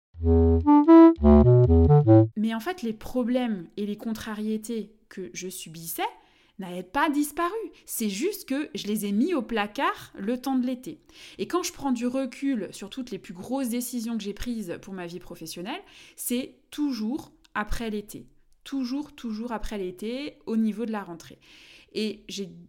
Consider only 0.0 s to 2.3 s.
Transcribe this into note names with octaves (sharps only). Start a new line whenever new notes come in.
E2
D4
E4
D2
B2
E2
D3
A2